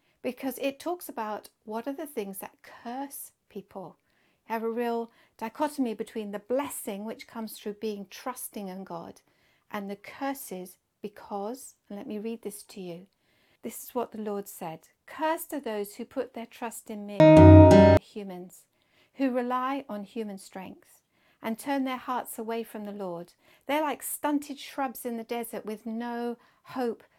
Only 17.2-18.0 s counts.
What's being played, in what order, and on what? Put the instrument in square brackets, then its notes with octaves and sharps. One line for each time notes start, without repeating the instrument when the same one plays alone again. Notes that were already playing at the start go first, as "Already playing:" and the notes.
Already playing: [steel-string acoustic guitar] D#3 D#4
F#2
G3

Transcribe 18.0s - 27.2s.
humans, who rely on human strength and turn their hearts away from the Lord. They're like stunted shrubs in the desert with no hope